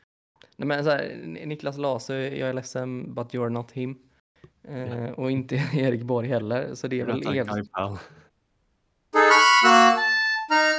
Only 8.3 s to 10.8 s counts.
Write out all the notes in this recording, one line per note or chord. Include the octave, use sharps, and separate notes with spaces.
D#4 G#4 A4
B5 C#6 F6 F#6
A#3 F#4 E6 F#6
A5
D#4 A#5 F6